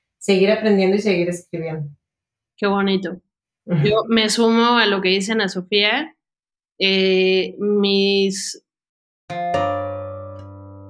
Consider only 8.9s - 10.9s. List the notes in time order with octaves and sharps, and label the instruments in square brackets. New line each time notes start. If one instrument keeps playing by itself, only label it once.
[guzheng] F3
[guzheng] G2 D5 A#5 [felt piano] C#5